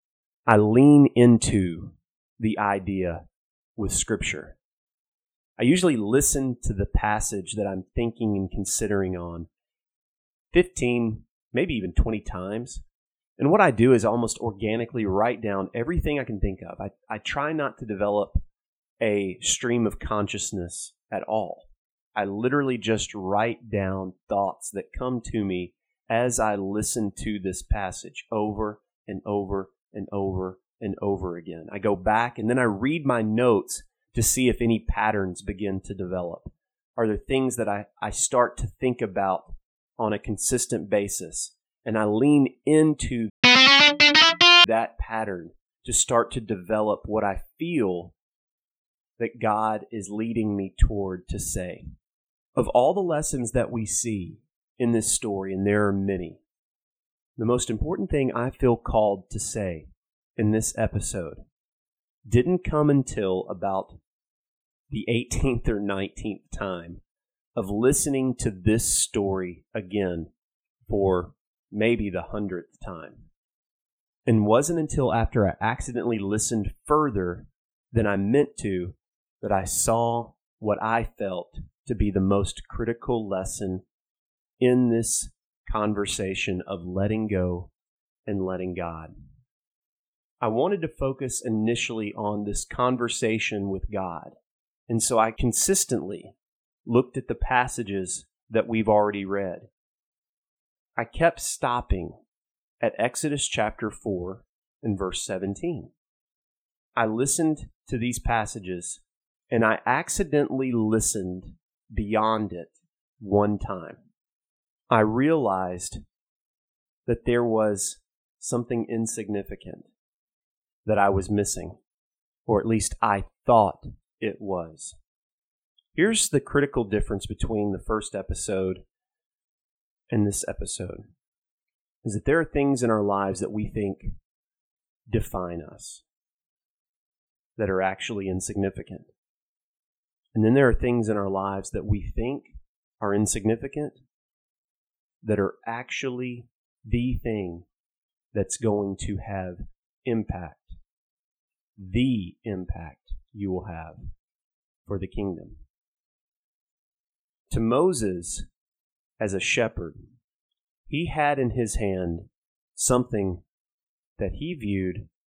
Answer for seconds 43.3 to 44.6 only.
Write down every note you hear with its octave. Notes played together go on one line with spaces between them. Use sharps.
B3
C4
C#4
D4
D4
D#4
E4
F4